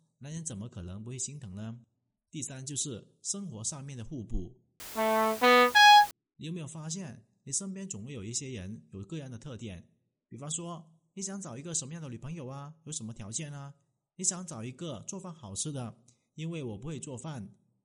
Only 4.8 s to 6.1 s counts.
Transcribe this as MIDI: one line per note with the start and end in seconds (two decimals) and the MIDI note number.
4.95 5.31 57
5.41 5.65 59
5.74 5.99 80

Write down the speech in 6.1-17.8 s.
你有没有发现，你身边总会有一些人有各样的特点？比方说，你想找一个什么样的女朋友啊？有什么条件啊？你想找一个做饭好吃的，因为我不会做饭。